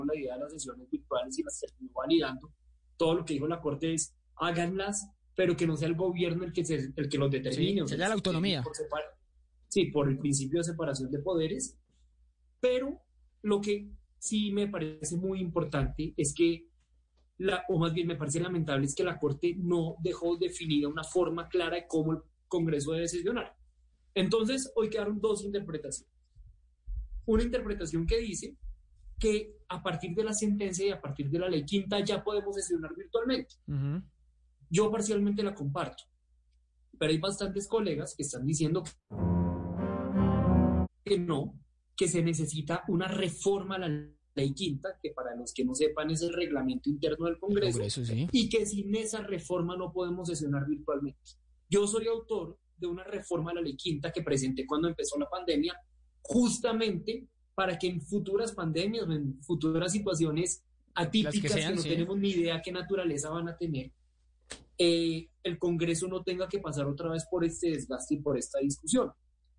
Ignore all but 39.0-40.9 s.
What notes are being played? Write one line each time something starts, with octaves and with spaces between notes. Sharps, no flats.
G#1 F2
G3 A#3 C4
D#2 A2 G3 C4
E2 F#3